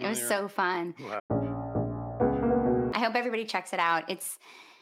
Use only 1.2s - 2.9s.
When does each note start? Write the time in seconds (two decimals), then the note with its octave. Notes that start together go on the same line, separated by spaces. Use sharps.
1.30 A#1 C#4
1.75 A#1
2.20 C#2 B3
2.42 A#3
2.50 B3
2.65 B2